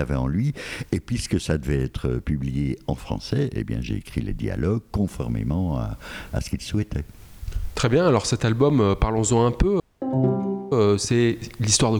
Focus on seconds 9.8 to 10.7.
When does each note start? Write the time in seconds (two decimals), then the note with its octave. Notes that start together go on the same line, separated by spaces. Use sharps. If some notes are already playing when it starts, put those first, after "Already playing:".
10.02 C4
10.13 C3
10.23 G3